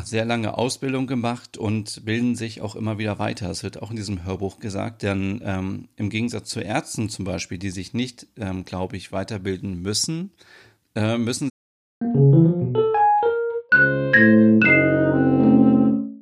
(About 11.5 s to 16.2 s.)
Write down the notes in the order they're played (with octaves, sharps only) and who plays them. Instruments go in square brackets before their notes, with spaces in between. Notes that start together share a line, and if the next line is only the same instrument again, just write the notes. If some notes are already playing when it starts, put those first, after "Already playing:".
[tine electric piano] A#3
C#3
E3
F3
B2
A4
G#5
A#4
[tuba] C#2 [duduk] C5 [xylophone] F#6
[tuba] A2 [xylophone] G#6 A#6
[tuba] F#1 [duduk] D#4 [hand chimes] F#6 [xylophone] C7 E7
[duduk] C4
[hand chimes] A3 C#4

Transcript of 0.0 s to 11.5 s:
sehr lange Ausbildung gemacht und bilden sich auch immer wieder weiter. Das wird auch in diesem Hörbuch gesagt, denn ähm, im Gegensatz zu Ärzten zum Beispiel, die sich nicht, ähm, glaube ich, weiterbilden müssen, äh, müssen